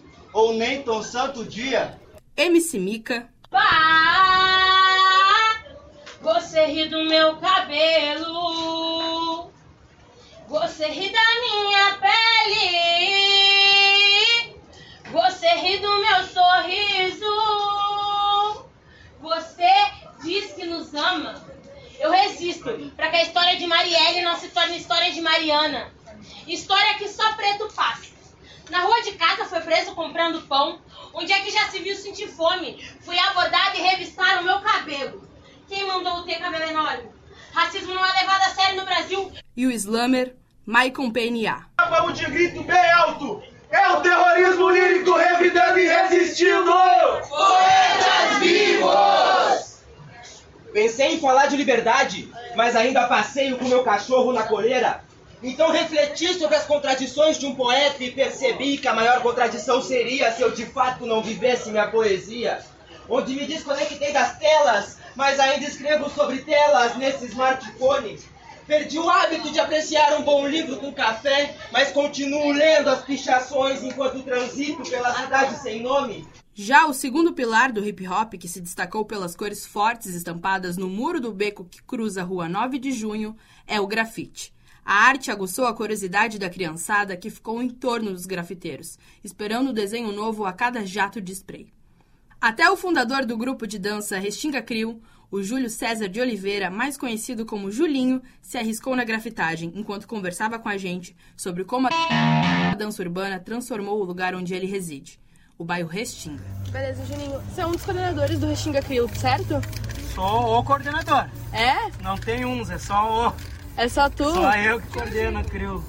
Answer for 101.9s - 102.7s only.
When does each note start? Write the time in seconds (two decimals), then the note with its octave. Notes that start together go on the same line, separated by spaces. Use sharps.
101.91 E4
102.11 D#2
102.43 F2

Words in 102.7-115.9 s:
dança urbana transformou o lugar onde ele reside, o bairro Restinga. Beleza, Julinho. Você é um dos coordenadores do Restinga Crio, certo? Sou o coordenador. É? Não tem uns, é só o. É só tu? Só eu que coordeno a CRIO.